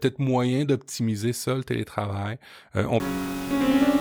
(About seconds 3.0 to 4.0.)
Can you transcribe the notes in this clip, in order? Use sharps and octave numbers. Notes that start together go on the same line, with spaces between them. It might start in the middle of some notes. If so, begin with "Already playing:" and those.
Already playing: C#3 F#3 C#4
C#4
C4
C#4
D4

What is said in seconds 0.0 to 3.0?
peut-être moyen d'optimiser ça, le télétravail. on